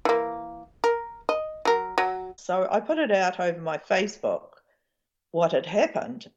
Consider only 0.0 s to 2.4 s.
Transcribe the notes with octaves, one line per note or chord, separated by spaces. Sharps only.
E3 A#3
A#4
D#5
F#3 A#4
F#3